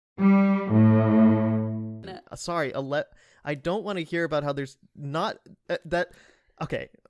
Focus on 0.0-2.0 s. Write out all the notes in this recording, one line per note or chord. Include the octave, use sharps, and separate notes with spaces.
G3
A2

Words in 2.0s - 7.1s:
11. Uh, Sorry, 11. I don't want to hear about how there's not uh, that. Okay,